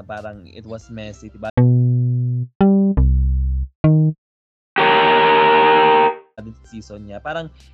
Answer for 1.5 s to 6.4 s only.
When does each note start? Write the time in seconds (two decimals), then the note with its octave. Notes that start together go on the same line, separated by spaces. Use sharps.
1.57 B2
2.61 G3
2.97 C2
3.84 D#3
4.78 G4 A#4 C#5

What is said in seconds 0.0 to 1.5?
parang it was messy, diba?